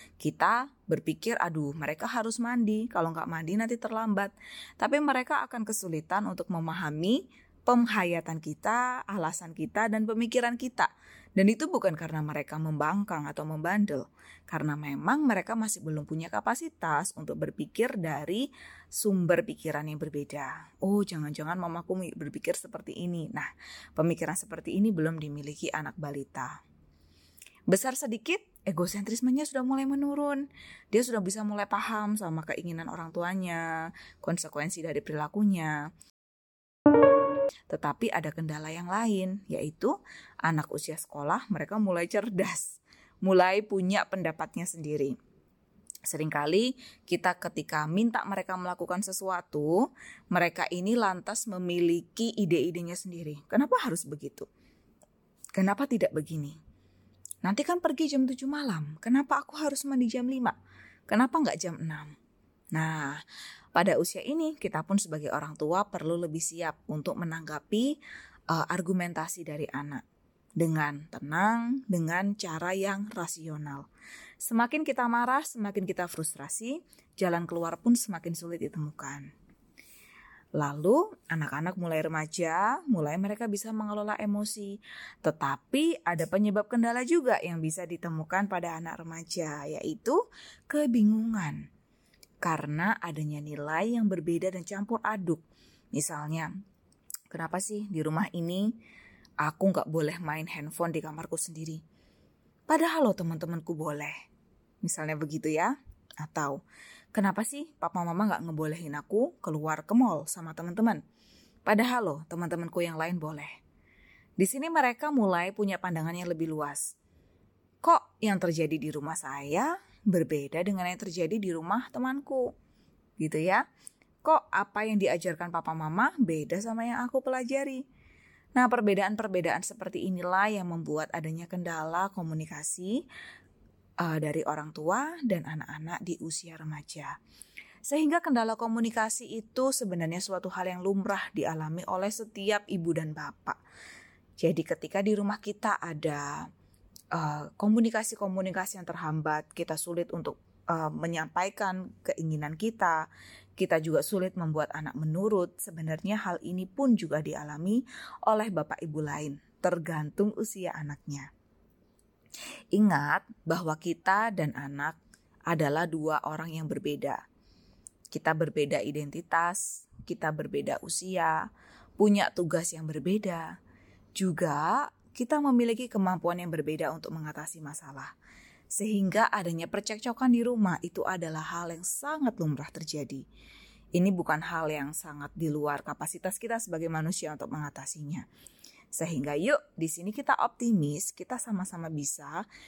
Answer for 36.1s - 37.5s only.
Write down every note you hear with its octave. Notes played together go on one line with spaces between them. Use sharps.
D4
A#4
C#5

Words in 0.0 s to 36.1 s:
Kita berpikir, aduh mereka harus mandi. Kalau nggak mandi nanti terlambat. Tapi mereka akan kesulitan untuk memahami penghayatan kita, alasan kita, dan pemikiran kita. Dan itu bukan karena mereka membangkang atau membandel, karena memang mereka masih belum punya kapasitas untuk berpikir dari sumber pikiran yang berbeda. Oh, jangan-jangan mamaku berpikir seperti ini. Nah, pemikiran seperti ini belum dimiliki anak balita. Besar sedikit, egosentrismenya sudah mulai menurun. Dia sudah bisa mulai paham sama keinginan orang tuanya, konsekuensi dari perilakunya.